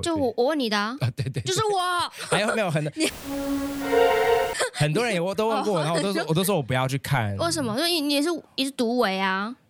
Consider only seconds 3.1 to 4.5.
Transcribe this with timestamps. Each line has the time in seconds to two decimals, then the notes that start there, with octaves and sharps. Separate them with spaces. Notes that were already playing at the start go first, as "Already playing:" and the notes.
3.21 C#4
3.77 A4 A#4 C5 F5 F#5 A#5